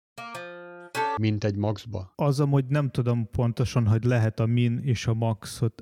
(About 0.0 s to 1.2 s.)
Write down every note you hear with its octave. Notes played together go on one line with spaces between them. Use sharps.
A#3
F3
C#4 D4 G4 A4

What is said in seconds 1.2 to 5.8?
mint egy maxba? Az amúgy nem tudom pontosan, hogy lehet a min és a maxot